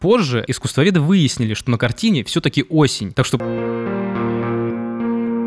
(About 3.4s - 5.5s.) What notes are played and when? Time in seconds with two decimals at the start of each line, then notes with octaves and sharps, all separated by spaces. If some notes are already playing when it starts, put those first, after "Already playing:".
Already playing: A#2 C5
3.58 A#3
3.86 G3
4.15 A#2
4.43 A#2
4.70 A#2
5.00 A#3
5.27 A#3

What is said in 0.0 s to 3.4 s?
Позже искусствоведы выяснили, что на картине все-таки осень, так что